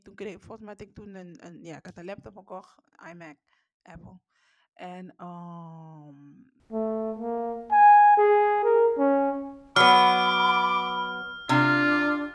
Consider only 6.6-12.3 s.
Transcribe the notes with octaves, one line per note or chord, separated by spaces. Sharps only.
A3
A#3
G#5
G#4
A#4
C#4
F#3 B3 B5 D6 F6
C3 D4 F4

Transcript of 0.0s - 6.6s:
Toen kreeg, volgens mij had ik toen een, een, ja, ik had een laptop gekocht, iMac, Apple. En ehm,